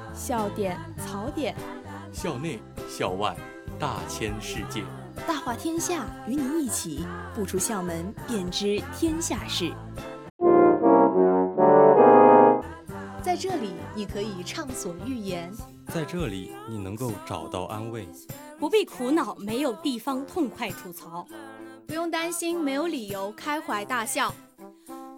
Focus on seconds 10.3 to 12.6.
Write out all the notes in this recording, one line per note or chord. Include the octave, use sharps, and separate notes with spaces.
A#1 D#2 G#2 F4
C2 A#3 C#4 E4
F#2
D3 F#3 G3 A3
C3 D#3 A#3 B3 G#4